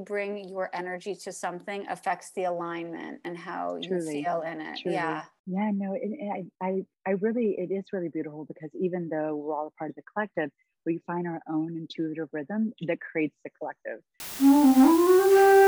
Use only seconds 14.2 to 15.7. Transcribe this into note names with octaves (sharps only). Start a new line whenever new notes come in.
C#4
D4
C4
C4
E4
F4
F#4
G4
G4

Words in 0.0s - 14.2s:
bring your energy to something affects the alignment and how Truly. you feel in it Truly. yeah yeah no it, I, I i really it is really beautiful because even though we're all a part of the collective we find our own intuitive rhythm that creates the collective,